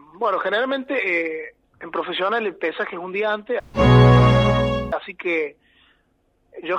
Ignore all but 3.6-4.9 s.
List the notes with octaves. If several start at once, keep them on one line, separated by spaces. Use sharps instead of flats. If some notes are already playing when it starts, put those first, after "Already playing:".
B1 B2 G#3 C#5